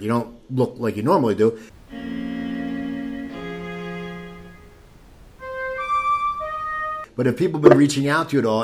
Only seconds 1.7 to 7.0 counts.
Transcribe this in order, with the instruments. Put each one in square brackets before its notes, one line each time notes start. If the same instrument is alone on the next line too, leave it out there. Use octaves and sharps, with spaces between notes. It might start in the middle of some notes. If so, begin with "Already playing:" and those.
[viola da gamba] F2 A#3 C#4
F3 G#4
[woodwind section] C5
D6
D#5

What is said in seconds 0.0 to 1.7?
You don't look like you normally do.